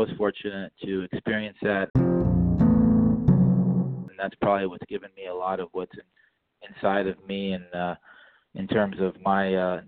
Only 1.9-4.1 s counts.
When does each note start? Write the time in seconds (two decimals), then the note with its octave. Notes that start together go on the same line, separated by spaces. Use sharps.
1.95 C3 D#3 F3
2.20 A#1 F2
2.58 E1 A1 A3 B3
3.28 C3 F3 F#3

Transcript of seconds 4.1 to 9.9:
and that's probably what's given me a lot of what's in, inside of me, and uh, in terms of my uh,